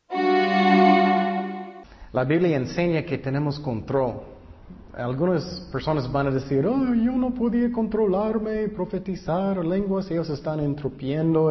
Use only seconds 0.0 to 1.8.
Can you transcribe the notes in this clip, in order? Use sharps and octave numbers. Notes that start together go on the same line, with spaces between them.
G3 D4 F4 F#4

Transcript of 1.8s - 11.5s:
la Biblia enseña que tenemos control. Algunas personas van a decir, oh, yo no podía controlarme, profetizar lenguas, ellos están entropiendo